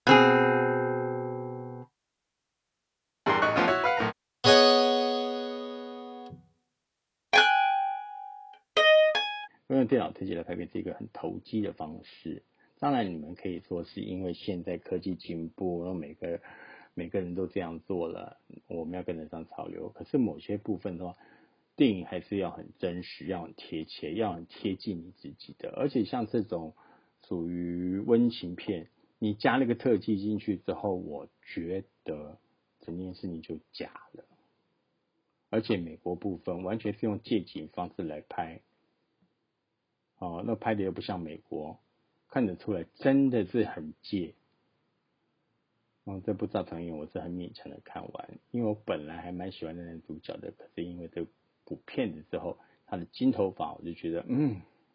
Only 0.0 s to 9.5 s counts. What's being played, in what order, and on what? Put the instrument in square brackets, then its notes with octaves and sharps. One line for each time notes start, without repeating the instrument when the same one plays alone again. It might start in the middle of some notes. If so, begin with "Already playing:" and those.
[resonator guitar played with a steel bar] B2 C4 G#4
[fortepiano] E2 G2 A#4 G5 C6
A1 D#4 C#6 F#6
A2 E3 F3 B3 C#4 F4
E4 F#4 C#5
B4 F5 F#5
B1 A2 A#4 A#5
[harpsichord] B3 G#4 C#5 D#5 F#5 G#5
[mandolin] G5 G#5 F#6
D#5
G#5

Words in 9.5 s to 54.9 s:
用电脑特技来拍片是一个很投机的方式。当然，你们可以说是因为现在科技进步，然后每个。每个人都这样做了，我们要跟得上潮流。可是某些部分的话，电影还是要很真实，要很贴切，要很贴近你自己的。而且像这种属于温情片，你加了个特技进去之后，我觉得整件事情就假了。而且美国部分完全是用借景方式来拍，哦，那拍的又不像美国，看得出来真的是很借。嗯，这部《造成影》我是很勉强的看完，因为我本来还蛮喜欢那男主角的，可是因为这部片子之后，他的金头发，我就觉得，嗯，